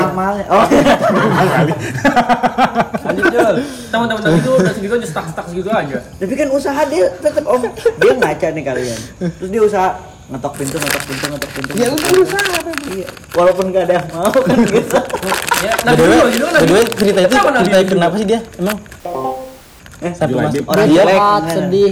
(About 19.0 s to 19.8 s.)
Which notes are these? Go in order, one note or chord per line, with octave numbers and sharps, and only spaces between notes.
F3
C3
C4